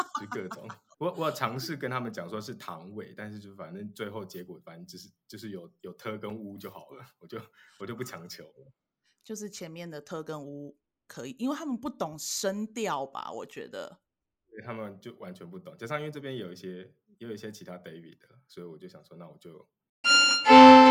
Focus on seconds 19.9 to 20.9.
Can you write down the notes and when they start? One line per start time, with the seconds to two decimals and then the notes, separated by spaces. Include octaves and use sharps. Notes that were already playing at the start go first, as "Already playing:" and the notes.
20.06 F6
20.47 C4 A4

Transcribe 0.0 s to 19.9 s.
就各种。我我尝试跟他们讲说是唐伟，但是就反正最后结果反正就是就是有有特跟乌就好了，我就我就不强求了。就是前面的特跟乌可以，因为他们不懂声调吧？我觉得，对，他们就完全不懂。加上因为这边有一些也有一些其他 David 的，所以我就想说，那我就